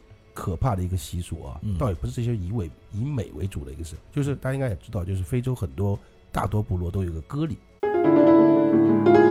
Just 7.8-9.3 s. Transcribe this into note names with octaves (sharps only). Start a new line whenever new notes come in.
G#4
F4
D3 E4
D4
D3 E4
A3
D3
A2
G#3
A2 F4
G#4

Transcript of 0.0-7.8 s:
可怕的一个习俗啊，嗯。倒也不是这些以伪以美为主的一个事，就是大家应该也知道，就是非洲很多大多部落都有个割礼，